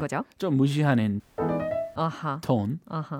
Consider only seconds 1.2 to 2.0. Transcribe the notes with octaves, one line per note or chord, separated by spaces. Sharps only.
E3 G#3 B3 D#4 A4
D5
D#5
E5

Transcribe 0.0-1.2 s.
거죠. 좀 무시하는